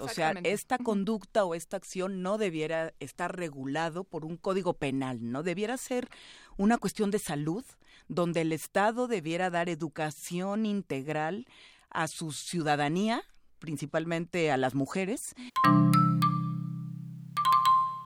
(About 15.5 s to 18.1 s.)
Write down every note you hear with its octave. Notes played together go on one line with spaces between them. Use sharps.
C6
C3 E3 G3 D4 D6
E6
D6
D6
C6
D6
C6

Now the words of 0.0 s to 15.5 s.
O sea, esta conducta o esta acción no debiera estar regulado por un código penal, no debiera ser una cuestión de salud donde el Estado debiera dar educación integral a su ciudadanía principalmente a las mujeres,